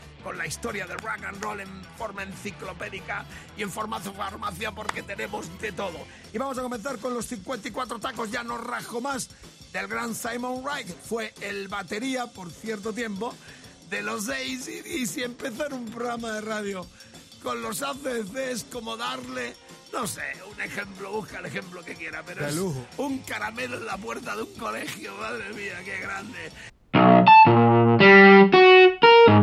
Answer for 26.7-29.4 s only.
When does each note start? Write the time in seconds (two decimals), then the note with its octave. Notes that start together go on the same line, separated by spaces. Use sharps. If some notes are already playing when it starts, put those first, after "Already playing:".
26.95 B1
27.28 A5
27.47 A#2
28.00 G3
28.54 F#4
29.03 A#4
29.27 G#2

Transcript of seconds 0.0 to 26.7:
con la historia del rock and roll en forma enciclopédica y en formato farmacia porque tenemos de todo. Y vamos a comenzar con los 54 tacos, ya no rajo más, del gran Simon Wright. Fue el batería por cierto tiempo de los seis y empezar un programa de radio con los ACC es como darle, no sé, un ejemplo, busca el ejemplo que quiera, pero De es lujo. un caramelo en la puerta de un colegio, madre mía, qué grande.